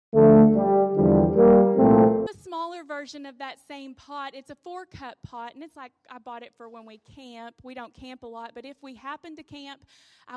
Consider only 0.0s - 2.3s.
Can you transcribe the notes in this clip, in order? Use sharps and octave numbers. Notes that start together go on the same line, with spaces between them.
D2 D3 F3 A3
G3
E2 D3 F3 G3
G3 A#3
C2 A#2 F3 A3 C4